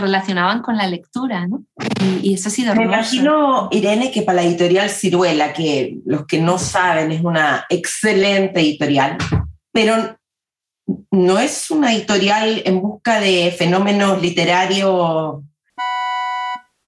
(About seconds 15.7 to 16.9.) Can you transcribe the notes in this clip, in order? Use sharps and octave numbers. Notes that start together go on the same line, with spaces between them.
F#5 B5